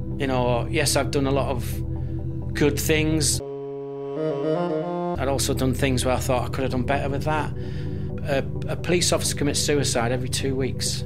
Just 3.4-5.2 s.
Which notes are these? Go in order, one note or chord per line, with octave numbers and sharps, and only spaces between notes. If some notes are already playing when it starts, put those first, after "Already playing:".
Already playing: C#3
D#3
C#3
D#3
F3
D#3
F3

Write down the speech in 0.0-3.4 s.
You know, yes, I've done a lot of good things.